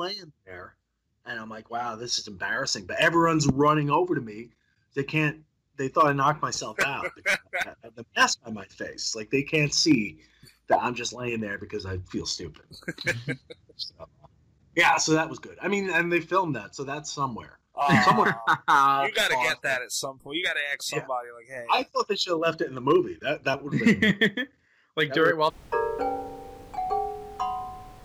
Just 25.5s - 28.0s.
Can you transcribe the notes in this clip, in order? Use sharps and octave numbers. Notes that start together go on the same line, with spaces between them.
G4 A4 A#4 D5 A#5
C#4 B4 C#5 G5 G#5
F#5 G#5
G#4 G5
F#5 B5 C6 D#6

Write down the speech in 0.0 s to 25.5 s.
laying there, and I'm like, wow, this is embarrassing. But everyone's running over to me. They can't. They thought I knocked myself out. because I have the mask on my face, like they can't see that I'm just laying there because I feel stupid. So, yeah, so that was good. I mean, and they filmed that, so that's somewhere. Ah. Somewhere. Aw, you got to get that at some point. You got to ask Yeah. somebody like, "Hey, I thought they should have left it in the movie. That that would have been like That during would- while